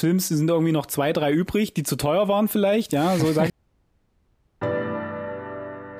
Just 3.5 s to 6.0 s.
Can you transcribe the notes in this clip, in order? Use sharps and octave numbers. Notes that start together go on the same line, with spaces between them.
G2 B2 E3 A3 D5 A6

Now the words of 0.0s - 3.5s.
Films sind irgendwie noch zwei, drei übrig, die zu teuer waren vielleicht, ja, so sage